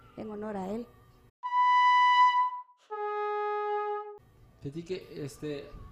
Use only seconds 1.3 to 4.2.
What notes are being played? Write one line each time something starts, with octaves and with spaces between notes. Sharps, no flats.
B5
G#4